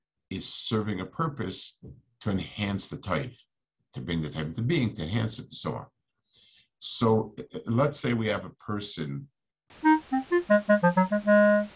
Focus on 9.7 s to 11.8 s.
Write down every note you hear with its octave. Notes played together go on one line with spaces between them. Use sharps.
D#4
C4
F4
G#3
G#3
F3
F#3
G#3
G#3